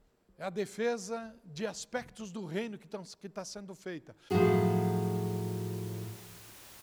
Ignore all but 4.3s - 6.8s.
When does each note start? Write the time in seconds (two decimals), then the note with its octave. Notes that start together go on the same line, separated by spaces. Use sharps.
4.31 A2 F3 F#3 F#4 G#4